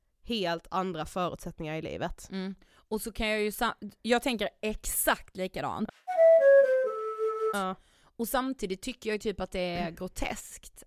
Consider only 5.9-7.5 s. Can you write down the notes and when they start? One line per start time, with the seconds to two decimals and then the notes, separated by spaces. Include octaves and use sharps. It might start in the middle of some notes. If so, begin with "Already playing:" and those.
6.08 F#5
6.17 E5
6.40 C#5
6.63 C5
6.85 A4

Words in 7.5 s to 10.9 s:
Ja. Och samtidigt tycker jag ju typ att det är groteskt.